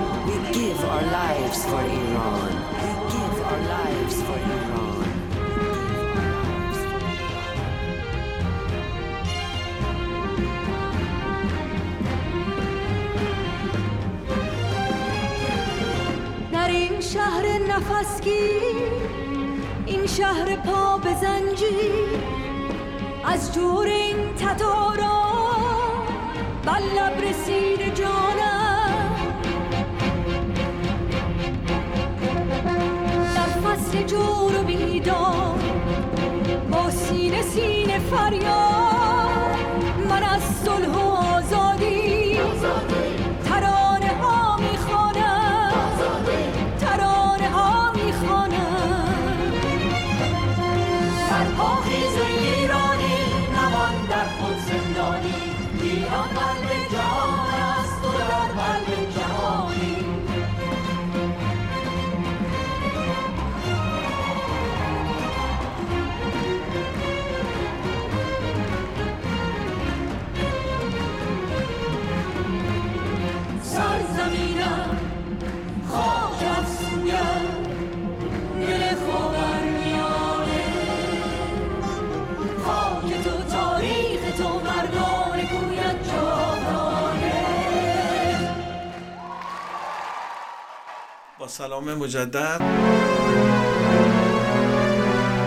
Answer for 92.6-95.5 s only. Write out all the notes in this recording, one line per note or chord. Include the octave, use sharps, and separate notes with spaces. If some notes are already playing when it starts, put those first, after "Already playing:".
Already playing: C#3 F#3 A3
C5
B2 G#3
B4
A#2 F#3 A3 C5
C#5
B2 G#3
D5
B2 G3 B4